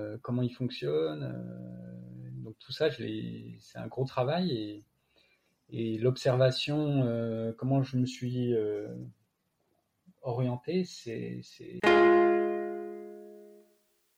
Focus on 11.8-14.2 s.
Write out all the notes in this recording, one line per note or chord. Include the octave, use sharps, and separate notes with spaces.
G#3 F4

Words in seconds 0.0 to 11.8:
comment ils fonctionnent. donc tout ça, c'est un gros travail et, et l'observation, comment je me suis orienté, c'est